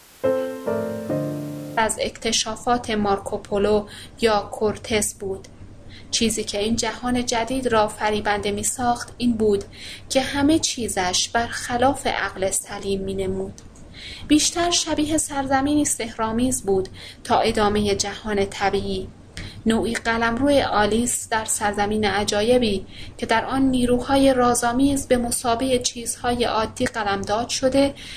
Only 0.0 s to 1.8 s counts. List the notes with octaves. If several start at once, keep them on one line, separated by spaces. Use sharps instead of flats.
C4 A4 C5
A3 A#4 D5
D3 C5 D#5